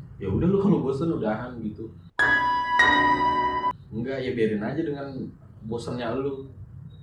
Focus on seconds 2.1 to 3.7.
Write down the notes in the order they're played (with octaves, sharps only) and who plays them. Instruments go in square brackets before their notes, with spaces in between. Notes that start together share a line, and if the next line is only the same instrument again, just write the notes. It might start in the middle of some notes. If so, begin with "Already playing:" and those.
[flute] B5 [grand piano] G#6
[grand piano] A#6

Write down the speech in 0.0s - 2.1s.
ya udah lu kalau bosan udahan gitu.